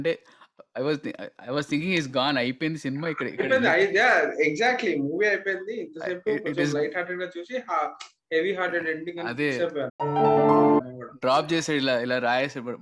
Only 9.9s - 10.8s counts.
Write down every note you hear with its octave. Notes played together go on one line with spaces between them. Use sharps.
D3 A#5
A3 G5
A5
D4
C6
F4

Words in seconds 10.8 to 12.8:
డ్రాప్ చేసాడు ఇలా ఇలా రాయేసాడు.